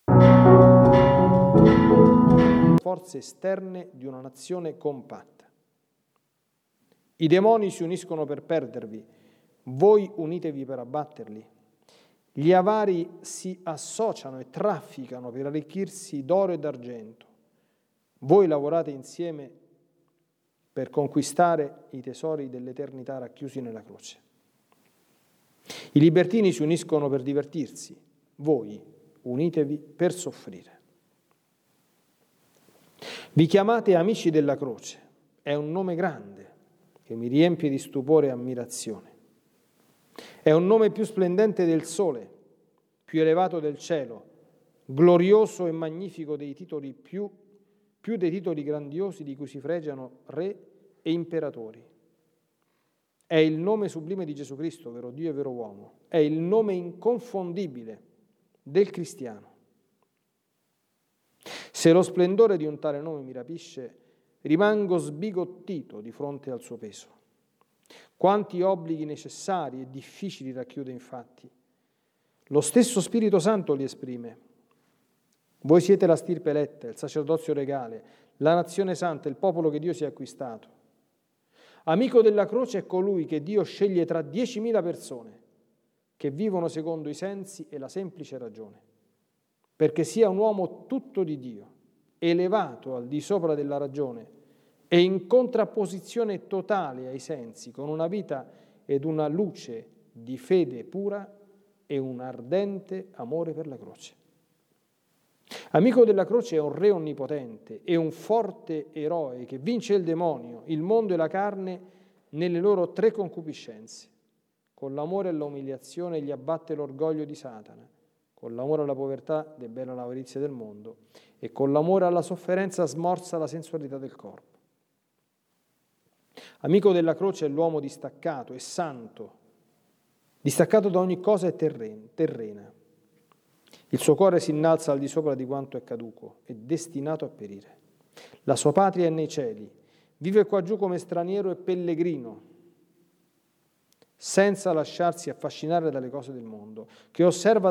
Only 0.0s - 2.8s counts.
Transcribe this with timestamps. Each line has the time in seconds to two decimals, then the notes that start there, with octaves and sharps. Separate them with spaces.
0.08 B2 F#3 C#4 F#4
0.45 B2 F#3 C#4 F#4
0.80 C#3 F#3 C#4
1.18 C#3 F#3 C#4
1.53 A2 E3 B3 E4 A4
1.90 A2 E3 B3 E4 A4
2.26 E3 G#3 B3
2.62 E3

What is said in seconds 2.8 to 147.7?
forze esterne di una nazione compatta. I demoni si uniscono per perdervi, voi unitevi per abbatterli. Gli avari si associano e trafficano per arricchirsi d'oro e d'argento. Voi lavorate insieme per conquistare i tesori dell'eternità racchiusi nella croce. I libertini si uniscono per divertirsi, voi unitevi per soffrire. Vi chiamate amici della croce, è un nome grande che mi riempie di stupore e ammirazione. È un nome più splendente del sole, più elevato del cielo, glorioso e magnifico dei titoli più, più dei titoli grandiosi di cui si fregiano re e imperatori. È il nome sublime di Gesù Cristo, vero Dio e vero uomo. È il nome inconfondibile del cristiano. Se lo splendore di un tale nome mi rapisce, rimango sbigottito di fronte al suo peso. Quanti obblighi necessari e difficili racchiude infatti. Lo stesso Spirito Santo li esprime. Voi siete la stirpe eletta, il sacerdozio regale, la nazione santa, il popolo che Dio si è acquistato. Amico della croce è colui che Dio sceglie tra diecimila persone che vivono secondo i sensi e la semplice ragione, perché sia un uomo tutto di Dio, elevato al di sopra della ragione e in contrapposizione totale ai sensi, con una vita ed una luce di fede pura e un ardente amore per la croce. Amico della croce è un re onnipotente e un forte eroe che vince il demonio, il mondo e la carne nelle loro tre concupiscenze con l'amore e l'umiliazione gli abbatte l'orgoglio di Satana, con l'amore alla povertà debella l'avarizia del mondo e con l'amore alla sofferenza smorza la sensualità del corpo. Amico della croce è l'uomo distaccato e santo, distaccato da ogni cosa terrena. Il suo cuore si innalza al di sopra di quanto è caduco, è destinato a perire. La sua patria è nei cieli, vive qua giù come straniero e pellegrino, senza lasciarsi affascinare dalle cose del mondo, che osserva